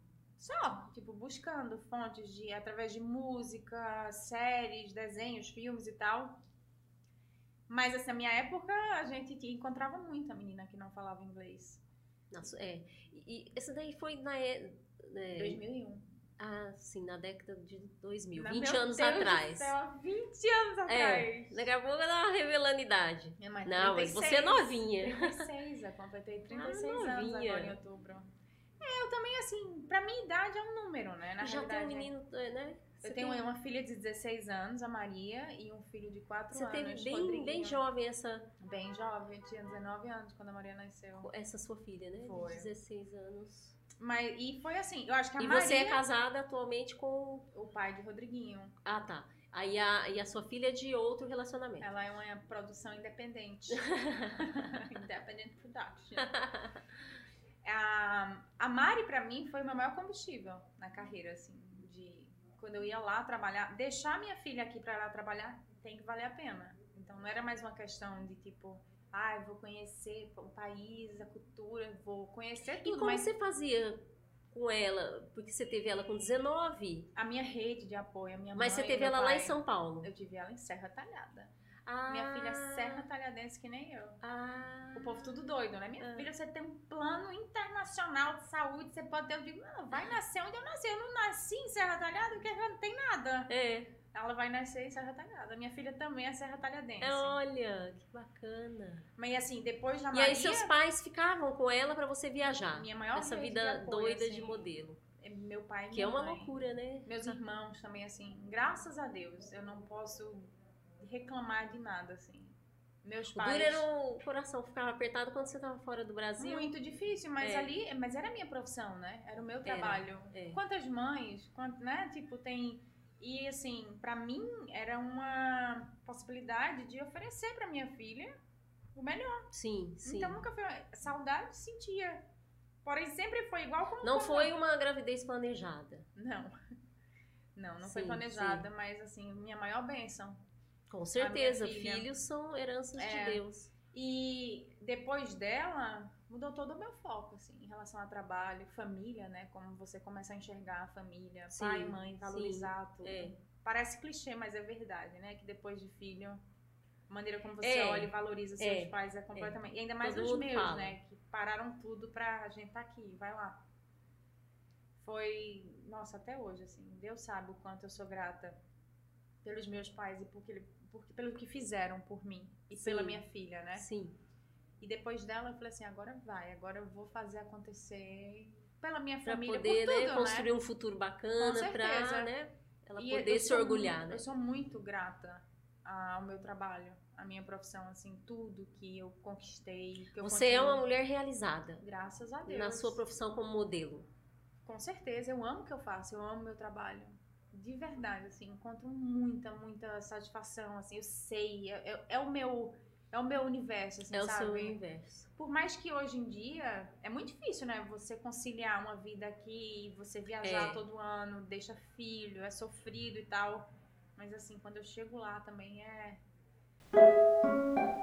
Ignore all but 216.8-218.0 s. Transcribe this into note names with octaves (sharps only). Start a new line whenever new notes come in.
G#4 E5
C#4
G5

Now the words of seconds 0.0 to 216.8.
só, tipo, buscando fontes de através de música, séries, desenhos, filmes e tal. Mas assim, na minha época a gente encontrava muita menina que não falava inglês. Nossa, é. E, essa daí foi na é, 2001. Ah, sim, na década de 2000, Na 20 anos Deus atrás. Céu, 20 anos é, atrás. Daqui a pouco ela revelando idade. Minha mãe, Não, 36, mas você é novinha. 36, eu completei 36 ah, anos agora em outubro. É, eu também, assim, pra minha idade é um número, né? Na Já tem um menino, né? Você eu tenho tem... uma filha de 16 anos, a Maria, e um filho de 4 você anos. Você teve bem, bem jovem essa. Bem jovem, eu tinha 19 anos quando a Maria nasceu. Essa sua filha, né? Foi. De 16 anos. Mas, e foi assim, eu acho que a e Maria... E você é casada atualmente com... O pai de Rodriguinho. Ah, tá. Aí a, e a sua filha é de outro relacionamento. Ela é uma produção independente. Independent Production. a, a Mari, para mim, foi o meu maior combustível na carreira, assim, de quando eu ia lá trabalhar. Deixar minha filha aqui para ela trabalhar tem que valer a pena. Então não era mais uma questão de tipo ah, eu vou conhecer o país, a cultura, vou conhecer tudo. E como mas... você fazia com ela? Porque você teve ela com 19. A minha rede de apoio, a minha Mas mãe, você teve ela pai, lá em São Paulo? Eu tive ela em Serra Talhada. Ah. Minha filha é serra talhadense que nem eu. Ah. O povo tudo doido, né? Minha ah. filha, você tem um plano internacional de saúde, você pode ter. Eu digo, não, vai nascer onde eu nasci. Eu não nasci em Serra Talhada porque não tem nada. É. Ela vai nascer em Serra Talhada. Minha filha também é Serra Talhadense. Olha, que bacana. Mas assim, depois da e Maria... E aí seus pais ficavam com ela para você viajar? Minha maior Essa vida de apoio, doida assim, de modelo. É meu pai e Que é uma mãe. loucura, né? Meus irmãos também, assim. Graças a Deus, eu não posso reclamar de nada, assim. Meus pais... O duro era o coração, ficava apertado quando você estava fora do Brasil. Muito difícil, mas É. ali... Mas era a minha profissão, né? Era o meu trabalho. é. Quantas mães, quant, né? Tipo, tem... E, assim, pra mim, era uma possibilidade de oferecer pra minha filha o melhor. Sim, sim. Então, nunca foi... Saudade sentia. Porém, sempre foi igual como... não como- foi uma gravidez planejada. Não. Não, não foi Sim, planejada, mas, assim, minha maior bênção. Com certeza, filhos são heranças É. de Deus. E depois dela, mudou todo o meu foco, assim, em relação a trabalho, família, né? Como você começa a enxergar a família, Sim, pai, mãe, valorizar tudo. é. Parece clichê, mas é verdade, né? Que depois de filho, a maneira como você É, olha e valoriza seus é, pais é completamente. E ainda mais Todo os meus, fala. né? Que pararam tudo pra gente estar aqui, vai lá. Foi, nossa, até hoje, assim, Deus sabe o quanto eu sou grata pelos meus pais e porque, porque, pelo que fizeram por mim e Sim. pela minha filha, né? Sim. E depois dela eu falei assim, agora vai, agora eu vou fazer acontecer pela minha Pra família, poder por tudo, né, né? construir um futuro bacana, pra né, ela E poder se orgulhar, mu- né? Eu sou muito grata ao meu trabalho, à minha profissão, assim, tudo que eu conquistei, que eu Você é uma mulher realizada Graças a Deus. na sua profissão como modelo. Com certeza, eu amo o que eu faço, eu amo meu trabalho. De verdade, assim, encontro muita, muita satisfação, assim, eu sei, é, é- é o meu... É o meu universo, assim, é o sabe? seu universo. Por mais que hoje em dia é muito difícil, né? Você conciliar uma vida aqui, você viajar É. todo ano, deixa filho, é sofrido e tal. Mas assim, quando eu chego lá também é